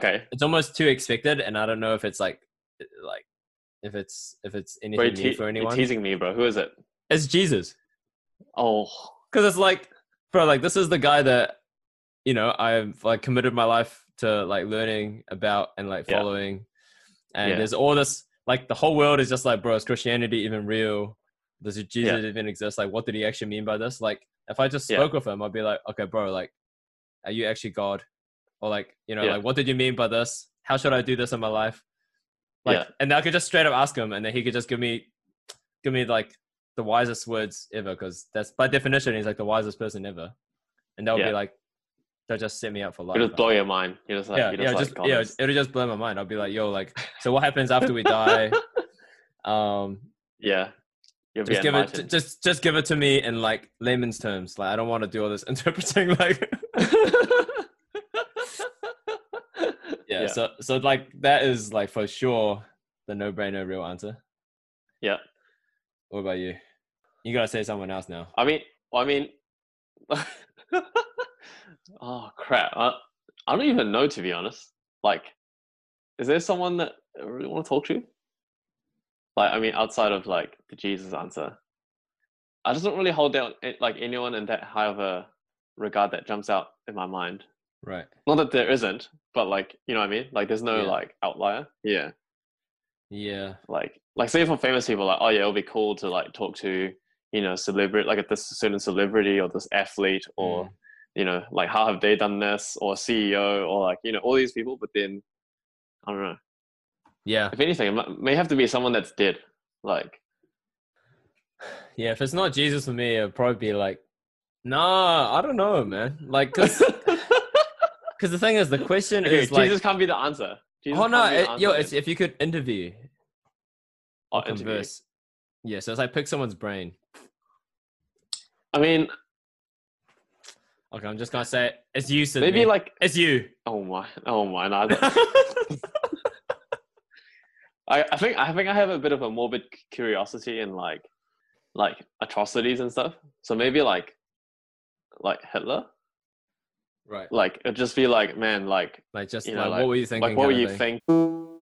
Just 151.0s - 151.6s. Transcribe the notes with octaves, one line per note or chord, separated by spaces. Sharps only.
E3